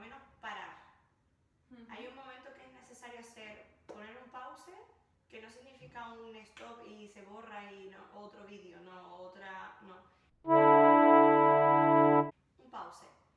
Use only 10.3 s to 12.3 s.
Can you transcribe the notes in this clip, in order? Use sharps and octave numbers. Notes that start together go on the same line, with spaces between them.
D3 E4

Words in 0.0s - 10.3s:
menos parar. Hay un momento que es necesario hacer, poner un pause, que no significa un stop y se borra y no, otro vídeo, no, otra, no,